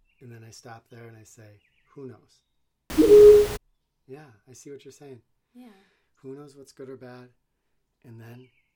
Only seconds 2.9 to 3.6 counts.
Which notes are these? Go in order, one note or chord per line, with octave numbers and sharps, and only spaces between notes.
D#4
A#4
G#4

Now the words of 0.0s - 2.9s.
and then I stop there and I say, Who knows?